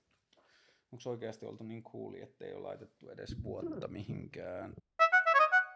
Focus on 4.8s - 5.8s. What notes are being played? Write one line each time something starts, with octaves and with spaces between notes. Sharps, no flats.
E5
F#5
E5
C#5
D#5
F#5